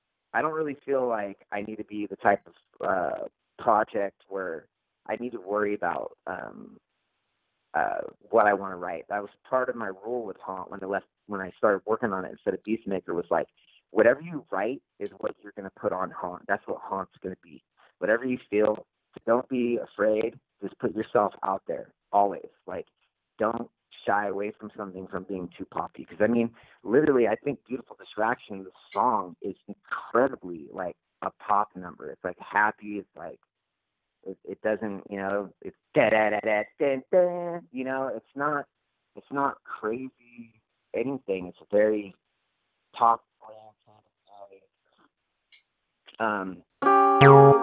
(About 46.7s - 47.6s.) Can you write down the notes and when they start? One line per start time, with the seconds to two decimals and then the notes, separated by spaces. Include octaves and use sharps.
46.82 C#4 G4
47.21 C#3 A#3 G#4